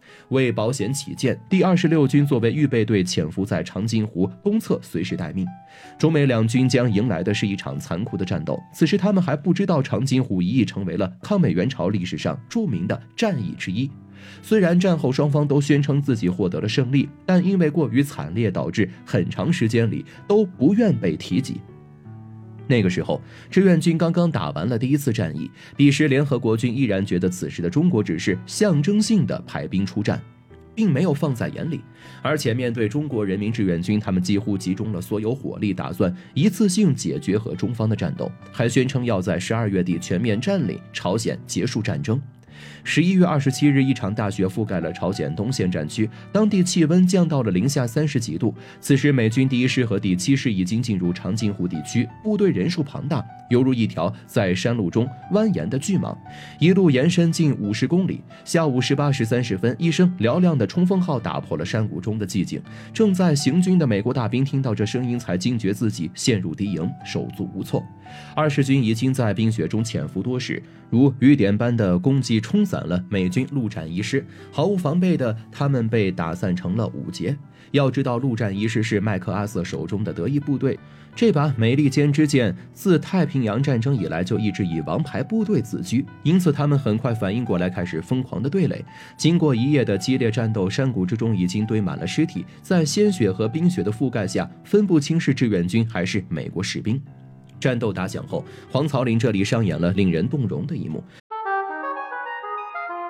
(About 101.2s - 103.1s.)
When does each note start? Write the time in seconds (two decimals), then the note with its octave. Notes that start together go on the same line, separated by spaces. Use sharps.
101.31 A4
101.45 G4
101.69 D#4
101.83 C#5
101.96 G#5
102.11 B4
102.26 A#5
102.43 G#4
102.57 D#6
102.75 F5
102.89 F4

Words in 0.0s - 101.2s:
为保险起见，第二十六军作为预备队潜伏在长津湖东侧，随时待命。中美两军将迎来的是一场残酷的战斗。此时他们还不知道，长津湖一役成为了抗美援朝历史上著名的战役之一。虽然战后双方都宣称自己获得了胜利，但因为过于惨烈，导致很长时间里都不愿被提及。那个时候，志愿军刚刚打完了第一次战役，彼时联合国军依然觉得此时的中国只是象征性的派兵出战，并没有放在眼里。而且面对中国人民志愿军，他们几乎集中了所有火力，打算一次性解决和中方的战斗，还宣称要在十二月底全面占领朝鲜，结束战争。十一月二十七日，一场大雪覆盖了朝鲜东线战区，当地气温降到了零下三十几度。此时，美军第一师和第七师已经进入长津湖地区，部队人数庞大，犹如一条在山路中蜿蜒的巨蟒，一路延伸近五十公里。下午十八时三十分，一声嘹亮的冲锋号打破了山谷中的寂静。正在行军的美国大兵听到这声音，才惊觉自己陷入敌营，手足无措。二十军已经在冰雪中潜伏多时，如雨点般的攻击。冲散了美军陆战一师，毫无防备的他们被打散成了五节。要知道，陆战一师是麦克阿瑟手中的得意部队，这把美利坚之剑自太平洋战争以来就一直以王牌部队自居，因此他们很快反应过来，开始疯狂的对垒。经过一夜的激烈战斗，山谷之中已经堆满了尸体，在鲜血和冰雪的覆盖下，分不清是志愿军还是美国士兵。战斗打响后，黄草岭这里上演了令人动容的一幕。